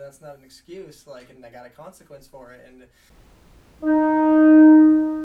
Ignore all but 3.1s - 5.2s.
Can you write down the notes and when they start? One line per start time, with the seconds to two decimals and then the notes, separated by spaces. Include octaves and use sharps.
3.83 D#4